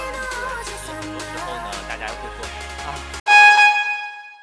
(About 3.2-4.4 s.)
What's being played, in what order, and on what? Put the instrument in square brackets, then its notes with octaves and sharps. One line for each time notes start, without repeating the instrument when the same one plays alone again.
[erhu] G#5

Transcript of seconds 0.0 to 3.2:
对，很多时候呢，大家会说啊，